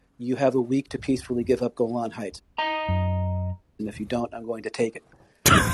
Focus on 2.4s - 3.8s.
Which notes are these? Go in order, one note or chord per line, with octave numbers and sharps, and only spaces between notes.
D#5 A#5
F#2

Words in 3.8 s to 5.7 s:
And if you don't, I'm going to take it.